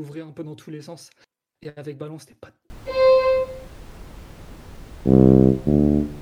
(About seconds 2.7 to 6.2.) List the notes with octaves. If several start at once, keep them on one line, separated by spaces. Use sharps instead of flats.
C5
C2
D2